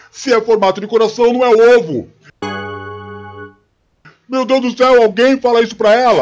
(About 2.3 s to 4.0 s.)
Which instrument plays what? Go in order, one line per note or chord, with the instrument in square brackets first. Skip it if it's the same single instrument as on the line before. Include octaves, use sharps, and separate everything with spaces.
[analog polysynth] G2 G#4 C#6 F#6